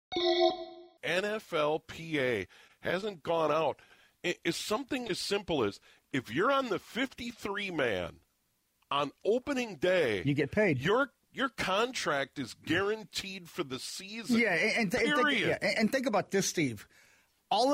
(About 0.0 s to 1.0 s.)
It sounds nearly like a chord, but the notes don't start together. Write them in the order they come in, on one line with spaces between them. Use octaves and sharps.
F#5 F4 E5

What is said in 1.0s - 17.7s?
NFLPA hasn't gone out is something as simple as if you're on the 53 man on opening day, you get paid. Your your contract is guaranteed for the season. Yeah, and, th- and, think, yeah, and think about this, Steve. All